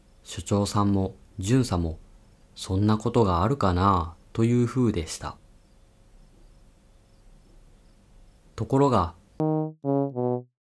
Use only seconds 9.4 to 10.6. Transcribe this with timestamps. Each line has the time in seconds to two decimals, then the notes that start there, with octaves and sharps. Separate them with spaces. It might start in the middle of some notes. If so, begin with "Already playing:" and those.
Already playing: D#3
9.84 C#3
10.14 B2